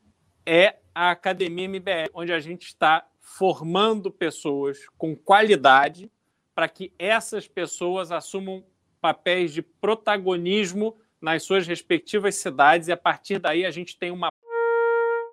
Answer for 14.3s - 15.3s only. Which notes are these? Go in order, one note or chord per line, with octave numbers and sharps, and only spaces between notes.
A#4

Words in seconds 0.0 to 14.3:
é a Academia MBL, onde a gente está formando pessoas com qualidade para que essas pessoas assumam papéis de protagonismo nas suas respectivas cidades e a partir daí a gente tem uma